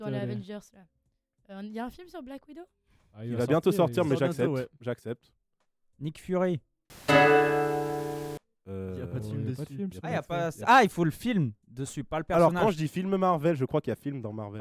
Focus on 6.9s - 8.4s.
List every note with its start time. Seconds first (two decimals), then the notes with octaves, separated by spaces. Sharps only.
7.08 D3 E4 G#4 E5 F#5